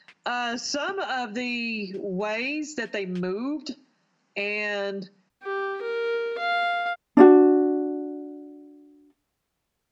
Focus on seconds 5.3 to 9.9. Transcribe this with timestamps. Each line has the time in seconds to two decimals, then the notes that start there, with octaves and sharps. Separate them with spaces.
5.43 G4
5.82 A#4
6.39 F5
7.17 D4 E4 F#4